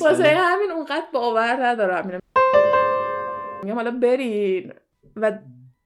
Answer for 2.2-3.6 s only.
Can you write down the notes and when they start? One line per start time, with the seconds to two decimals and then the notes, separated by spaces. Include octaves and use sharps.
2.36 C5
2.53 D5
2.73 C5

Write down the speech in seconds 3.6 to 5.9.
میگم حالا برین و